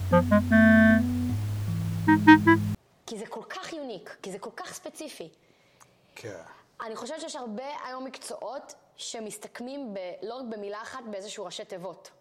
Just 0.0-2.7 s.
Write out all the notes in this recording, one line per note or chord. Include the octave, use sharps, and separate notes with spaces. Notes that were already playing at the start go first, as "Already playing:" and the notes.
Already playing: F#2
F3 B3
G#3
A3 B3
B3
G#2
E3
G#3 D#4
D#4
G#2 E4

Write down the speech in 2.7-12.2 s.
כי זה כל כך יוניק, כי זה כל כך ספציפי. כן. אני חושבת שיש הרבה היום מקצועות שמסתכמים ב, לא רק במילה אחת, באיזשהו ראשי תיבות.